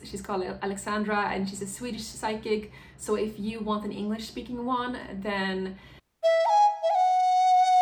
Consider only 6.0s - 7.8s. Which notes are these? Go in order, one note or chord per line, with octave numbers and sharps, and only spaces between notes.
E5
A#5
G#5
E5
G#5
F#5